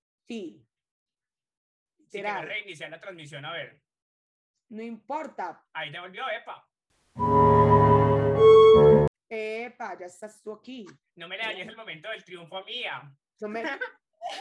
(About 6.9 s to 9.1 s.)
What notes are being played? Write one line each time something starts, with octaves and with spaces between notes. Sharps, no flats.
D#2 A2 C#3 B5
A4 C#6
D2